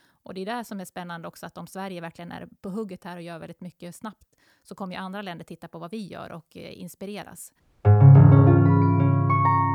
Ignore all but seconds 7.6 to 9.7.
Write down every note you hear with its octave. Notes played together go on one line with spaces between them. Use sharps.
G#2
C#3
E1
C#4
F4
B5
D7
C#4
C#6
A#5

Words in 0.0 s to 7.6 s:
Och det är det som är spännande också, att om Sverige verkligen är på hugget här och gör väldigt mycket snabbt, så kommer ju andra länder titta på vad vi gör och eh, inspireras.